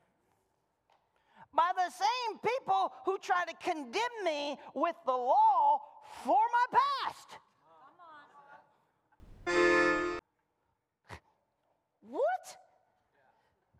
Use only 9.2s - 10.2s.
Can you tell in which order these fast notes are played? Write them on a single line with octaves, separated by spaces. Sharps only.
F4 F3 D#4 A3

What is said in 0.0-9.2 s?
by the same people who try to condemn me with the law for my past.